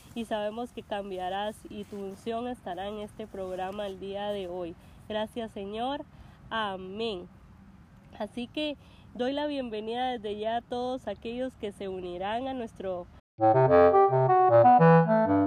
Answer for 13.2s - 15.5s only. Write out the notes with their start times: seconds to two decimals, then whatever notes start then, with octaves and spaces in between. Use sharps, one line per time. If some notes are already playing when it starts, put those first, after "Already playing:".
13.41 A2
13.54 C3
13.68 F2
13.94 G4
14.11 C3
14.29 F#4
14.50 A#2
14.64 B3
14.79 E3
15.06 A3
15.27 G2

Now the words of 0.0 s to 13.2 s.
y sabemos que cambiarás y tu unción estará en este programa el día de hoy. Gracias Señor. Amén. Así que doy la bienvenida desde ya a todos aquellos que se unirán a nuestra